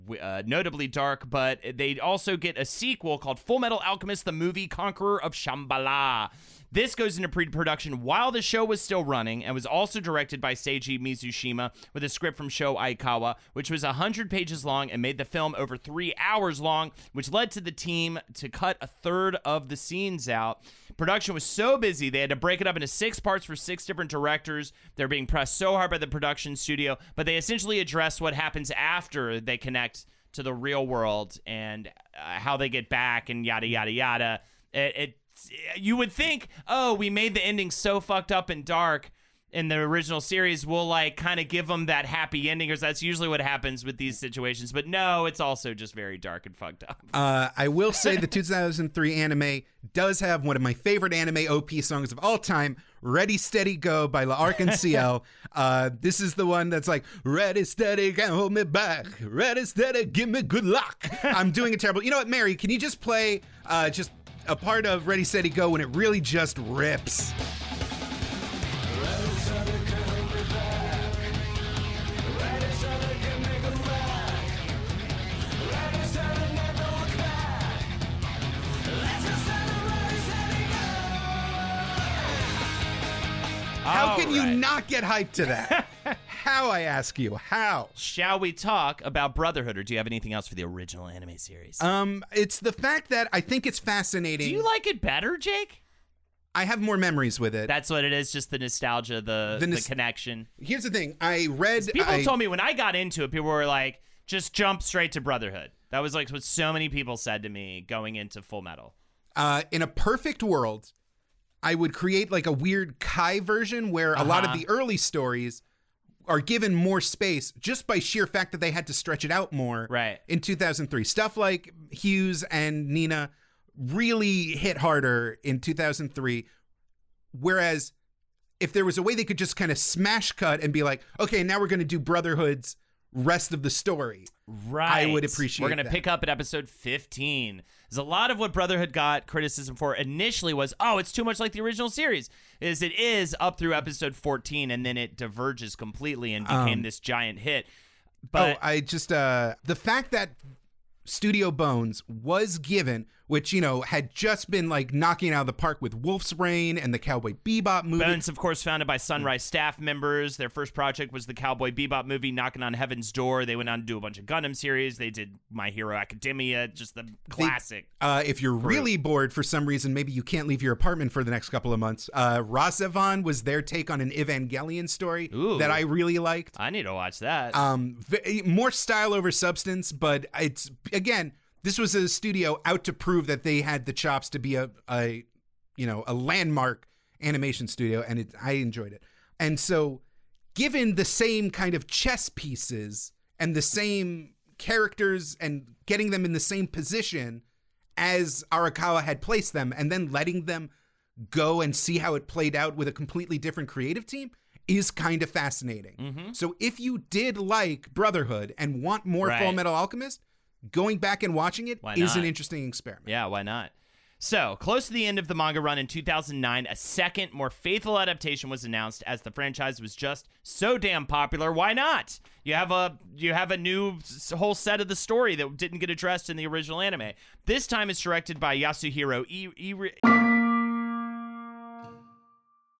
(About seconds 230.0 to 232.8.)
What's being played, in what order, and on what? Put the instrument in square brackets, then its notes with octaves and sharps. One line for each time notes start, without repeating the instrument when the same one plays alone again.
[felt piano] A#3 D6 B6